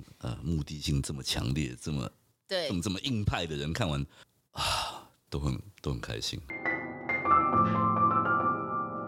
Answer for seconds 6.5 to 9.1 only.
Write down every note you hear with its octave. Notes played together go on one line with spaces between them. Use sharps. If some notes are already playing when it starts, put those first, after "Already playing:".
Already playing: C7
B6
C7
D6
E6
A2 F3 A3 D6
C6
D6
E6
F6
D6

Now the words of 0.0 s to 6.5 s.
呃目的性这么强烈、这么对、这么这么硬派的人看完啊，都很都很开心。